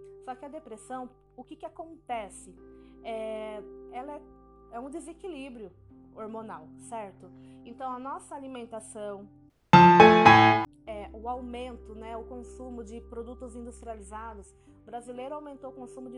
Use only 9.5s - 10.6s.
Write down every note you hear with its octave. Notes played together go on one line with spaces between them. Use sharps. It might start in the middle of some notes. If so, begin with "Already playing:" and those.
F3 A5
A3 G#5
A2 G#5